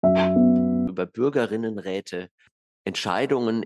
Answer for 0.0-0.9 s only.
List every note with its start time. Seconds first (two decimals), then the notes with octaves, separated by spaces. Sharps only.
0.03 F#2 E5
0.36 B3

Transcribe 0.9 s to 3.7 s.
über Bürgerinnenräte Entscheidungen